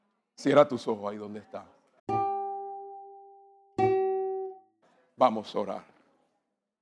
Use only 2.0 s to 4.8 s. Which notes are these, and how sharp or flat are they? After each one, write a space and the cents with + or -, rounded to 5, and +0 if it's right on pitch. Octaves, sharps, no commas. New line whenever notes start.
G4 +15
G4 -45